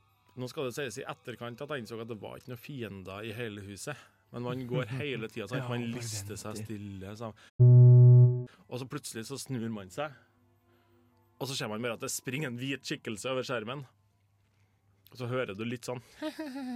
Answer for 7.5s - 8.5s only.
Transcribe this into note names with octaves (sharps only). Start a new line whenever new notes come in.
B2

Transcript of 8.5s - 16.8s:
og så plutselig så snur man seg, og så ser man bare at det springer en hvit skikkelse over skjermen. Og så hører du litt sånn